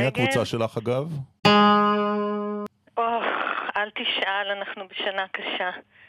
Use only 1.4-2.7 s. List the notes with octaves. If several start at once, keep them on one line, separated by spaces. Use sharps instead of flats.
G#3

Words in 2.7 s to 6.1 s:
אוח, אל תשאל, אנחנו בשנה קשה.